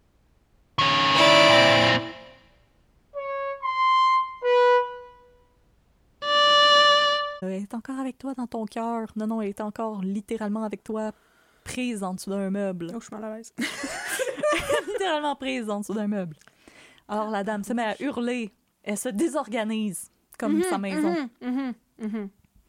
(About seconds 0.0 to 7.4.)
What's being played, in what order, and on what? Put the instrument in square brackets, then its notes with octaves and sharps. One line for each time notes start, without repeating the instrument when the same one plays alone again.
[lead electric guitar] D#3 C#4
[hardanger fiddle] E4 D5
[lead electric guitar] A#2 C4
[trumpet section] C#5
C6
B4
[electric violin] D5